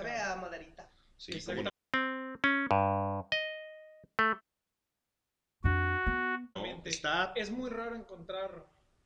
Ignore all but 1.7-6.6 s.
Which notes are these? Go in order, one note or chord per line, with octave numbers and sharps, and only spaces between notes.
C4
C#4
G2
D#5
A3
F2 D4 F#4
B3